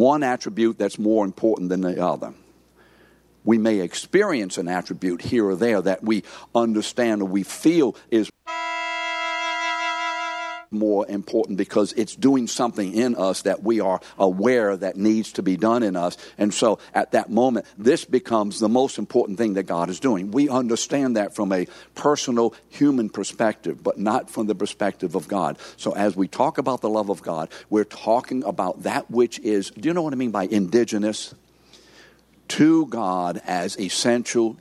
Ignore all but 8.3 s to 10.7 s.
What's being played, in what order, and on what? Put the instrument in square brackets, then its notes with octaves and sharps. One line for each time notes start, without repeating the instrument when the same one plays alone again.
[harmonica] E4 E5 F5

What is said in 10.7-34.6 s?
more important because it's doing something in us that we are aware that needs to be done in us. And so at that moment, this becomes the most important thing that God is doing. We understand that from a personal human perspective, but not from the perspective of God. So as we talk about the love of God, we're talking about that which is, do you know what I mean by indigenous? to God as essential